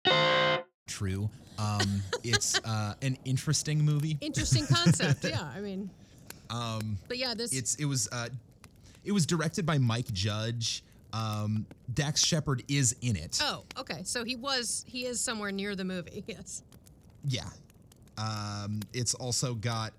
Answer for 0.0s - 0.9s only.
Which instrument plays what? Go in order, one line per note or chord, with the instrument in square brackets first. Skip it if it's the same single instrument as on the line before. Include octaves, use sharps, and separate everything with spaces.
[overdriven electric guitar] F#4 C5